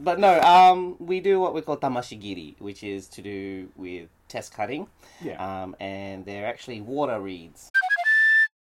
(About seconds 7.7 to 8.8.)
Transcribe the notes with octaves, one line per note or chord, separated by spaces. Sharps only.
G6
F#5
G#6
F5
A6